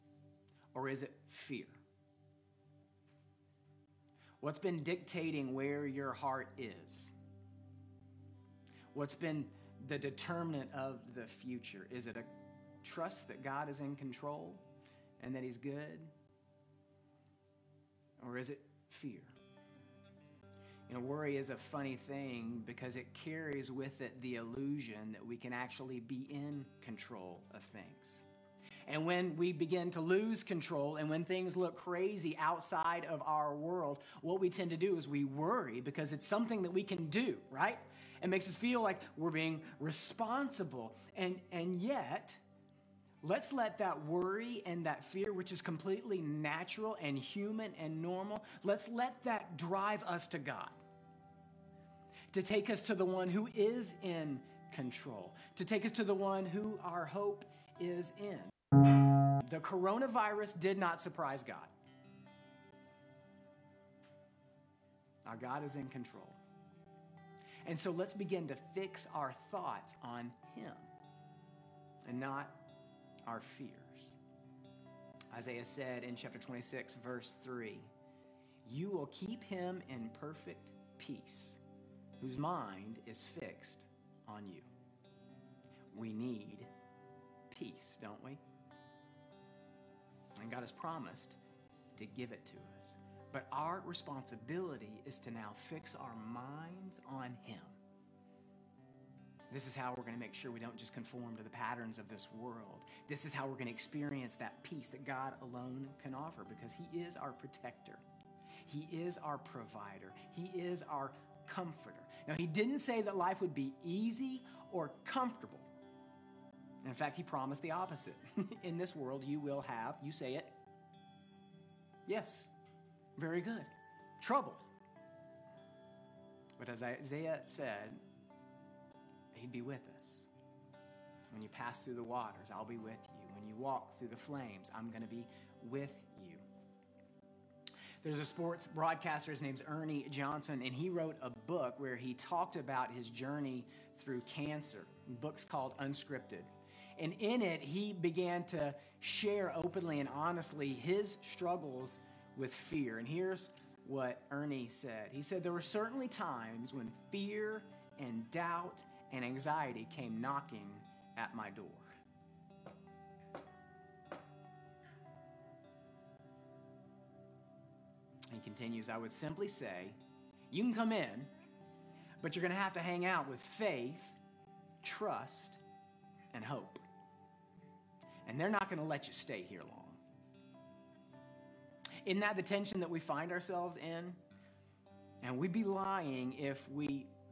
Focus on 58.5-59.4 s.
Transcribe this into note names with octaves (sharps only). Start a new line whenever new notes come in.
C#3